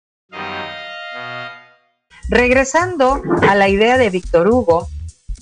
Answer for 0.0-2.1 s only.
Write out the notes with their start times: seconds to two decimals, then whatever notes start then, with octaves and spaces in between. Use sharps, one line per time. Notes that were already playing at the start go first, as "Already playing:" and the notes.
0.31 F#2 D#3 G3 B3 D#5 F5
1.14 B2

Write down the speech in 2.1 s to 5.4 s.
Regresando a la idea de Víctor Hugo,